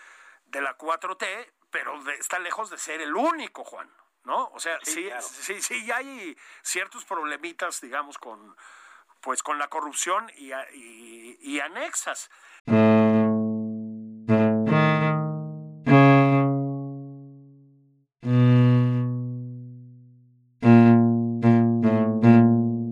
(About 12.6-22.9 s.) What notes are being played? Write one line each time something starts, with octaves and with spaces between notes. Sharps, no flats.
A2
A2
D#3
C#3
B2
A#2
A#2
A2
A#2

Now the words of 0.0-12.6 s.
de la 4T, pero está lejos de ser el único, Juan, ¿no? O sea, Sí, sí, claro. sí, sí, ya hay ciertos problemitas, digamos, con, pues, con la corrupción y, y- y anexas.